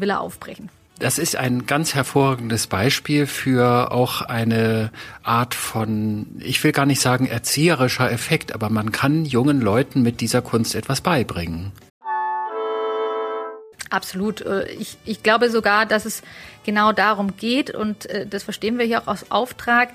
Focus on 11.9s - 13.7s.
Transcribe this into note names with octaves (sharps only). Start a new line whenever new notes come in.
B3 F#4 A5
C4 C#4 E4 A4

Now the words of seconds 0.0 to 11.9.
will er aufbrechen. Das ist ein ganz hervorragendes Beispiel für auch eine Art von, ich will gar nicht sagen erzieherischer Effekt, aber man kann jungen Leuten mit dieser Kunst etwas beibringen.